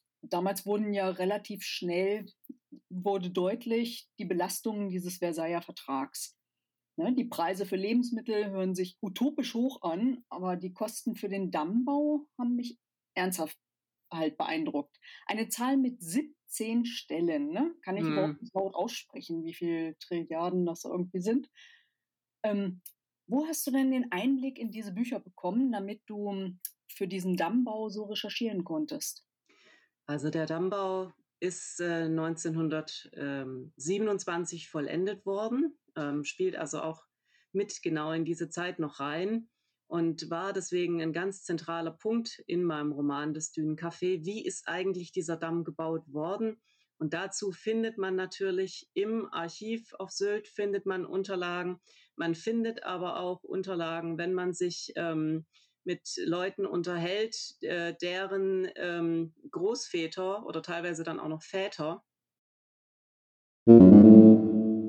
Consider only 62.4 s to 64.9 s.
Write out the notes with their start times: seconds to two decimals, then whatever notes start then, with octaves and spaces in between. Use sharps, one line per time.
63.68 A#2
63.80 F#2
63.91 G#2
64.03 A2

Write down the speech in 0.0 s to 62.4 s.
damals wurden ja relativ schnell, wurde deutlich die Belastungen dieses Versailler Vertrags. Ne, die Preise für Lebensmittel hören sich utopisch hoch an, aber die Kosten für den Dammbau haben mich ernsthaft halt beeindruckt. Eine Zahl mit 17 zehn Stellen. Ne? Kann ich hm. überhaupt nicht laut aussprechen, wie viele Trilliarden das irgendwie sind. Ähm, wo hast du denn den Einblick in diese Bücher bekommen, damit du hm, für diesen Dammbau so recherchieren konntest? Also der Dammbau ist äh, 1927 vollendet worden, ähm, spielt also auch mit genau in diese Zeit noch rein und war deswegen ein ganz zentraler Punkt in meinem Roman Das Dünencafé. Wie ist eigentlich dieser Damm gebaut worden? Und dazu findet man natürlich im Archiv auf Sylt findet man Unterlagen. Man findet aber auch Unterlagen, wenn man sich ähm, mit Leuten unterhält, äh, deren ähm, Großväter oder teilweise dann auch noch Väter